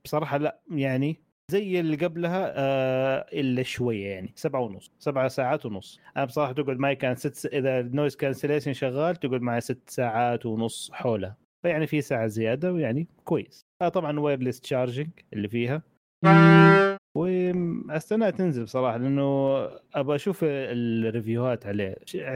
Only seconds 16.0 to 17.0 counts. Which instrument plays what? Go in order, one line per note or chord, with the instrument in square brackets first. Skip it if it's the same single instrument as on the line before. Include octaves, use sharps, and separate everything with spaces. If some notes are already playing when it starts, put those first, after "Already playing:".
[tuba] E3 [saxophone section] G3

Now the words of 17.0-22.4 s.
واستنى تنزل بصراحة لأنه أبغى أشوف ال reviewهات عليه.